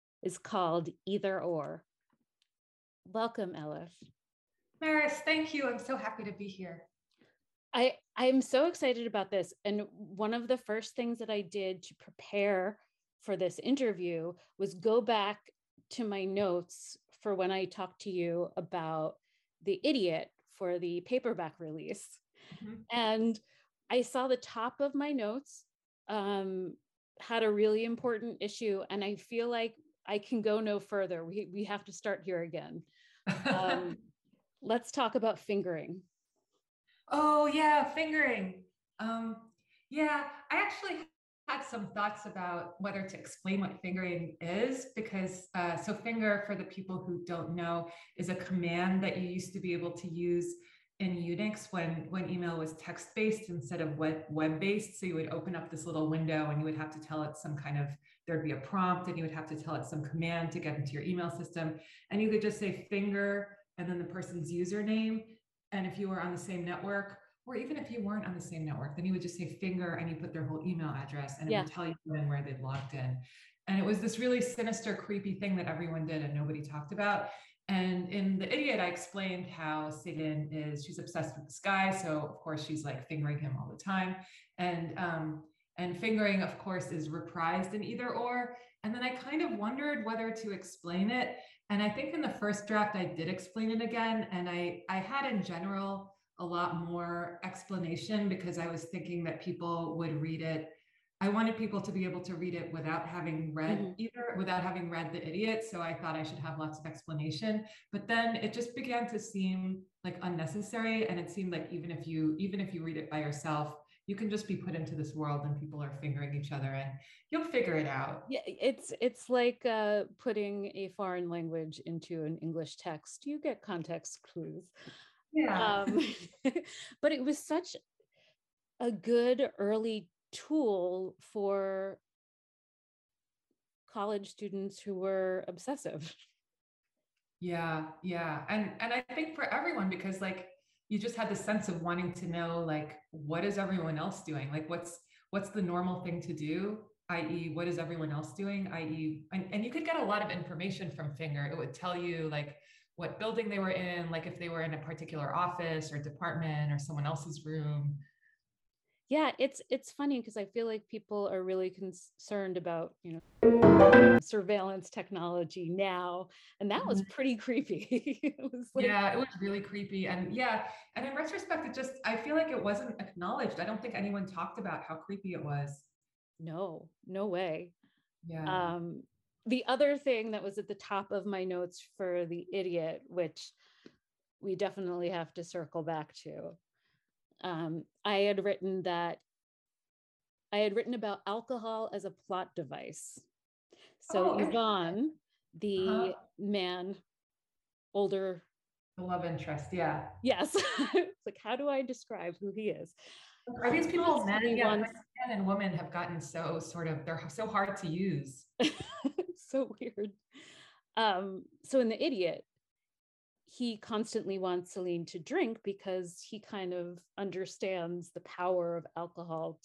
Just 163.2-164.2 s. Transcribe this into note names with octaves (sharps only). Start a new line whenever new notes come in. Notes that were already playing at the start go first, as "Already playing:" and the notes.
A#3
F#2 C#3 F#3 A3 E4
B4 C#5 D5 G5
A#2 C4 B4 G6 B6 E7